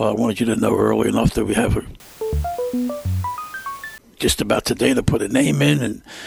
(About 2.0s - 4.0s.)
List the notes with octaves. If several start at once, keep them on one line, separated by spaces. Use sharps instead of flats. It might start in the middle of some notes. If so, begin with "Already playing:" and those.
A4
D2
F5
B4
B3
D5
F#2
B5
D#6
G6
C#6
A6